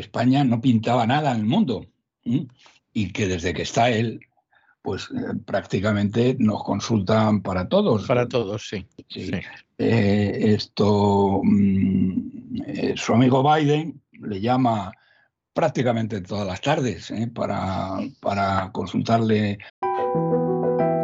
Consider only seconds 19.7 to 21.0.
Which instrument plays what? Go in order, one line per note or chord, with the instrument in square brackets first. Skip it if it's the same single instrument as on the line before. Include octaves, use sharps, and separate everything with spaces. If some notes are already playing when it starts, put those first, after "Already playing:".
[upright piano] F#4 [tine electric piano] G5 B5
[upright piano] B4
E3
B3
F#4
B4
[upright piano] E3 [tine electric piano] E5 G5